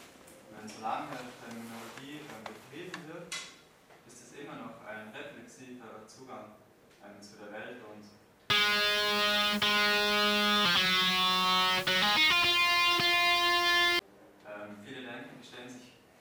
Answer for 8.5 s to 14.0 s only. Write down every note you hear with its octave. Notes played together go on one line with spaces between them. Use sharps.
G#3
G#3
F3
F#3
F#3
G#3
D#4
F4
F4
F4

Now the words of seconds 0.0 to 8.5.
Wenn solange Terminologie äh, betrieben wird, ist es immer noch ein reflexiver Zugang ähm, zu der Welt und